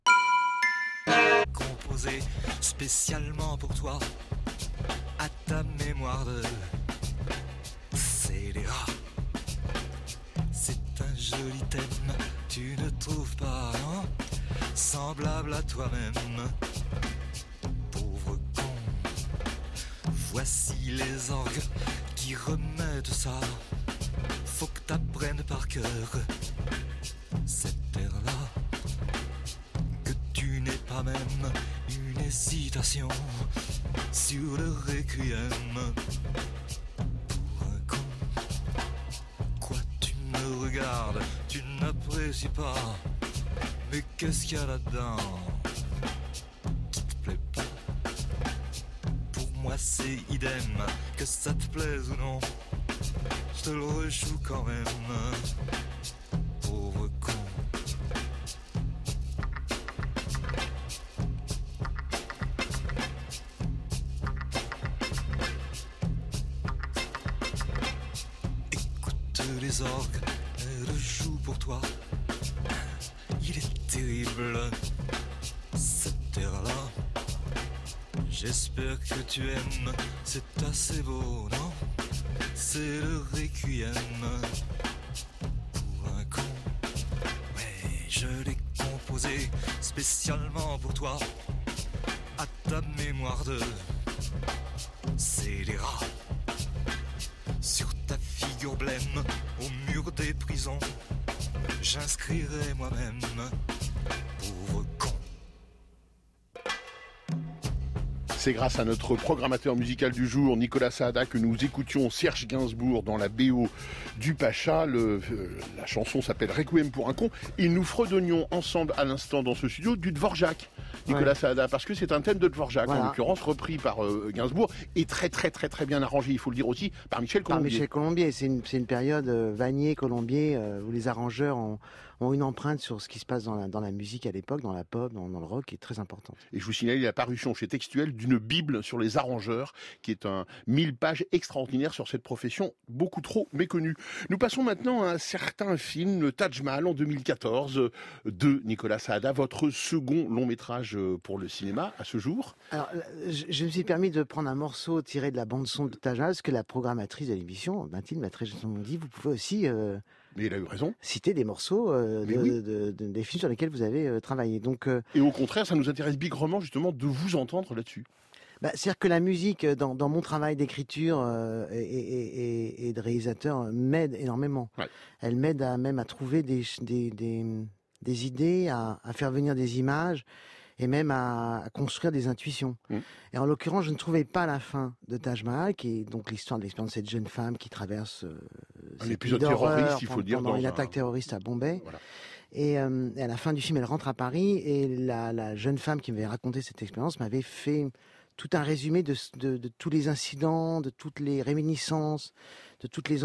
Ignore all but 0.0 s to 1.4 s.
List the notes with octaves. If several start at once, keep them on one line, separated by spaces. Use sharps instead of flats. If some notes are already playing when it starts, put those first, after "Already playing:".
B5 F6 D7
A6 C7
G#2 A#3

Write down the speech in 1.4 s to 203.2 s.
composé spécialement pour toi, à ta mémoire de scélérat. C'est un joli thème tu ne trouves pas hein, semblable à toi-même. Pauvre con, voici les orgues qui remettent ça. Faut que t'apprennes par cœur cette terre-là. Que tu n'es pas même une hésitation sur le requiem. Pour un con, quoi tu me regardes, tu n'apprécies pas. Mais qu'est-ce qu'il y a là-dedans qui te plaît pas? Pour moi c'est idem, que ça te plaise ou non, je te le rejoue quand même. C'est assez beau, C'est grâce à notre programmateur musical du jour, Nicolas Saada, que nous écoutions Serge Gainsbourg dans la BO du Pacha. Le, euh, la chanson s'appelle Requiem pour un con. Et nous fredonnions ensemble à l'instant dans ce studio du Dvorak, Nicolas Ouais. Saada, parce que c'est un thème de Dvorak, en l'occurrence repris par euh, Gainsbourg, et très très très très bien arrangé, il faut le dire aussi, par Michel Par Colombier. Michel Colombier, c'est une, une période euh, Vanier, Colombier, où les arrangeurs ont, ont une empreinte sur ce qui se passe dans la, dans la musique à l'époque, dans la pop, dans, dans le rock, qui est très importante. Et je vous signale la parution chez Textuel d'une Bible sur les arrangeurs, qui est un mille pages extraordinaire sur cette profession beaucoup trop méconnue. Nous passons maintenant à un certain film, le Taj Mahal en 2014, euh, de Nicolas Saada, votre second long métrage euh, pour le cinéma à ce jour. Alors, euh, je, me suis permis de prendre un morceau tiré de la bande son de Taj Mahal, parce que la programmatrice de l'émission, Mathilde, m'a dit, vous pouvez aussi euh, Mais il a eu raison. citer des morceaux euh, Mais de, oui. de- de- des films sur lesquels vous avez euh, travaillé. Donc, euh, Et au contraire, ça nous intéresse bigrement justement de vous entendre là-dessus. Bah, C'est-à-dire que la musique, euh, dans, dans mon travail d'écriture euh, et, et, et, de réalisateur, euh, m'aide énormément. Ouais. Elle m'aide à même à trouver des, des, des, des idées, à, à faire venir des images et même à, à construire des intuitions. Mm. Et en l'occurrence, je ne trouvais pas la fin de Taj Mahal, qui est donc l'histoire de l'expérience de cette jeune femme qui traverse euh, Un épisode terroriste, il faut dire, pendant dans une un- attaque terroriste à Bombay. Voilà. Et, euh, et à la fin du film, elle rentre à Paris et la, la jeune femme qui m'avait raconté cette expérience m'avait fait tout un résumé de, de, de tous les incidents, de toutes les réminiscences, de toutes les